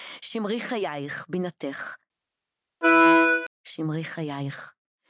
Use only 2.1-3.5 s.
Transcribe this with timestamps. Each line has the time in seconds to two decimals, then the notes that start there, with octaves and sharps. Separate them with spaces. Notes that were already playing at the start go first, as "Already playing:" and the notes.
2.83 E4 B4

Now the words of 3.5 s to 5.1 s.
שמרי חייך.